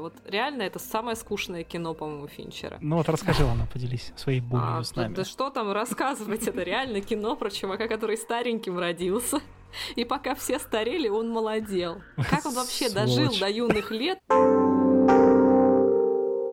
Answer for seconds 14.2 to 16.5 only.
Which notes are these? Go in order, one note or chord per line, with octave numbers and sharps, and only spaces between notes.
G2 F#3 C4 A4 C5
G4 A#4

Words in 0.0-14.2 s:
Вот реально это самое скучное кино, по-моему, Финчера. Ну вот расскажи, ладно, поделись своей болью А, с нами. да что там рассказывать, это реально кино про чувака, который стареньким родился. И пока все старели, он молодел. Как он вообще дожил до юных лет?